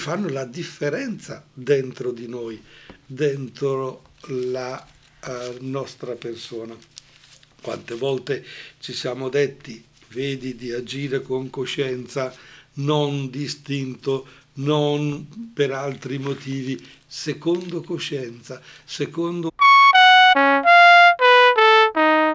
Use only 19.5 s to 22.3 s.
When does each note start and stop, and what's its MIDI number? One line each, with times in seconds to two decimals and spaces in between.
19.60 19.90 85
19.94 20.34 78
20.35 20.59 61
20.65 21.10 77
21.20 21.51 71
21.57 21.87 69
21.96 22.32 63